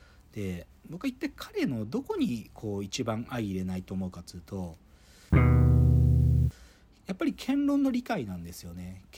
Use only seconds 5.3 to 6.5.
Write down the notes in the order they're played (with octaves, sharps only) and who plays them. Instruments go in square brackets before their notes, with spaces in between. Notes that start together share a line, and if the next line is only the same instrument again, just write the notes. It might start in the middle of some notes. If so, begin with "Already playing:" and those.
[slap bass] D#2 B2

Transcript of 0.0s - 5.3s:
で僕は一体彼のどこにこう一番相入れないと思うかというと